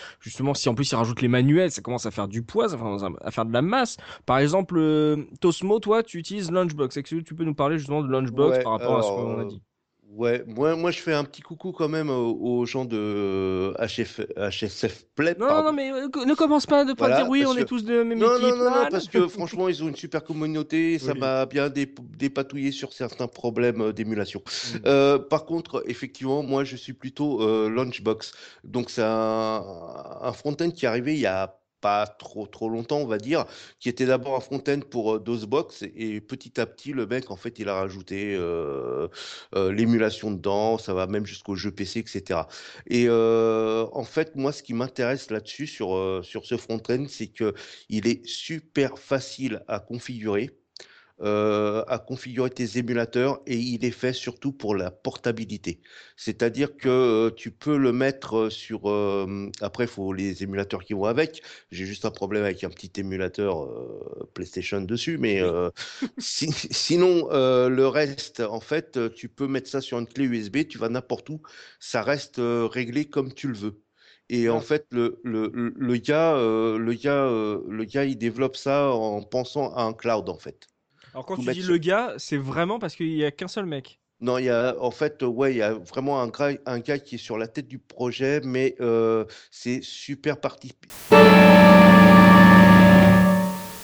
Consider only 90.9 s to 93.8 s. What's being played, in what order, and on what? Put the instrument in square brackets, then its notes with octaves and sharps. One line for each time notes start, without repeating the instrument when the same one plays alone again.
[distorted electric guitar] D2 G#2 [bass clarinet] F#3 [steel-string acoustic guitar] A4 [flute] D5